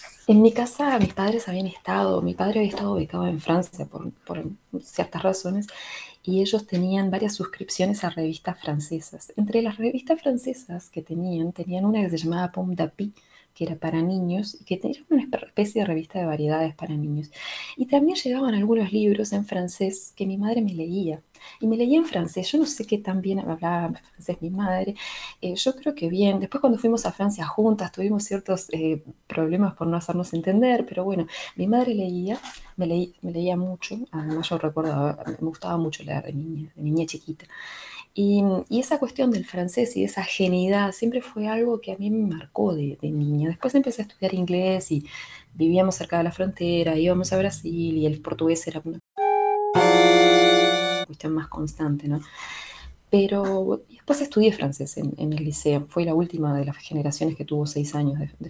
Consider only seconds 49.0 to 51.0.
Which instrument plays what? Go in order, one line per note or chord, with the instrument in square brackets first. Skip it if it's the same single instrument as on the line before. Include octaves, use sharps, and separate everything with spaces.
[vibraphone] G#4 G#5 [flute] G5
[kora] F3 F#3 [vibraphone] E4 F4 G#4 [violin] D5 F#5 [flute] F5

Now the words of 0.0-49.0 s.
En mi casa, mis padres habían estado, mi padre había estado ubicado en Francia por, por ciertas razones y ellos tenían varias suscripciones a revistas francesas. Entre las revistas francesas que tenían, tenían una que se llamaba Pomme d'Api, que era para niños, y que tenía una especie de revista de variedades para niños. Y también llegaban algunos libros en francés que mi madre me leía. Y me leía en francés. Yo no sé qué tan bien hablaba francés mi madre. Eh, yo creo que bien. Después cuando fuimos a Francia juntas tuvimos ciertos eh, problemas por no hacernos entender, pero bueno, mi madre leía, me, me leía mucho. Además yo recuerdo, me gustaba mucho leer de niña, de niña chiquita. Y, esa cuestión del francés y esa genialidad siempre fue algo que a mí me marcó de, niña. Después empecé a estudiar inglés y vivíamos cerca de la frontera, íbamos a Brasil y el portugués era una